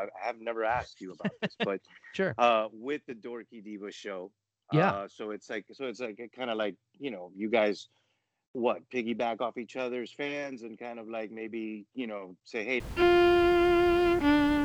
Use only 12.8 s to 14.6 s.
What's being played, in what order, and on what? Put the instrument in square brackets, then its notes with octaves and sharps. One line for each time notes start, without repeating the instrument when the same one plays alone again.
[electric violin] F4
D4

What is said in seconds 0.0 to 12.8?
I, I have never asked you about this, but Sure. uh, with the Dorky Diva show. Yeah. Uh, so it's like so it's like kind of like you know you guys what piggyback off each other's fans and kind of like maybe you know say hey